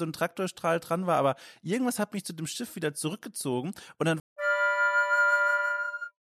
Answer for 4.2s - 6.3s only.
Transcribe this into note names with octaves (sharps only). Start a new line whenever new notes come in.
D5 B5 F6